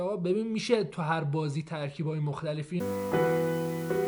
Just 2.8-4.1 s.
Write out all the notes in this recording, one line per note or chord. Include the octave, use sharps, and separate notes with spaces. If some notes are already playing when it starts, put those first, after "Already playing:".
Already playing: G2 B3
E3 B3 F#4 B4
G3 B3 F#4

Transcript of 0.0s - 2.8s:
آقا ببین میشه تو هر بازی ترکیبای مختلفی